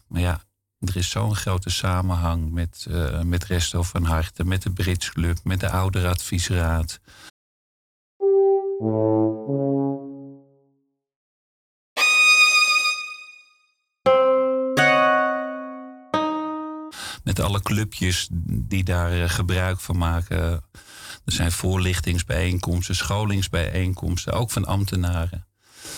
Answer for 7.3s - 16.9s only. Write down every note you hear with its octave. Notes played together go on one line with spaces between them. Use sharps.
G4
A2
C#3
D#6
C4
C#5 D#5 F#5
D#4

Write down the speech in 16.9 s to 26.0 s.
Met alle clubjes die daar eh, gebruik van maken. Er zijn voorlichtingsbijeenkomsten, scholingsbijeenkomsten, ook van ambtenaren.